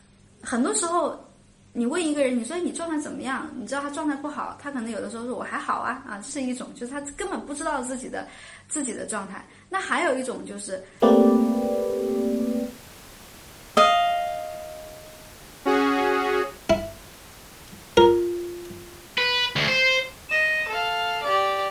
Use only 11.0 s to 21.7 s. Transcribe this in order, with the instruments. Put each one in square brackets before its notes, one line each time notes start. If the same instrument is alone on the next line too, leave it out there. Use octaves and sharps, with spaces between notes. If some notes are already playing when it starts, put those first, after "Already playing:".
[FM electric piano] A3 A#3 C4 G4 B4 D5
[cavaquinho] D#5 F5
[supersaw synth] C#4 F#4 G#4
[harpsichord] E4
[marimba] F4 [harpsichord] A#4
[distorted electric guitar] B4
D2
C5
[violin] D#5 E7
A4 F5
G4 D5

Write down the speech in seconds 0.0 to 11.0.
很多时候。你问一个人，你说你状态怎么样？你知道他状态不好，他可能有的时候说我还好啊啊，是一种，就是他根本不知道自己的自己的状态。那还有一种就是